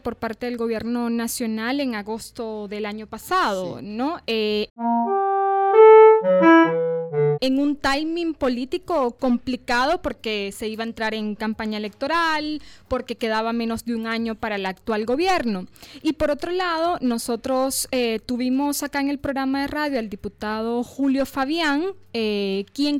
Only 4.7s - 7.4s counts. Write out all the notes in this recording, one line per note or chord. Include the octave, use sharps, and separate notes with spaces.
A#3
G4
A4
F#3
E4
E3
D3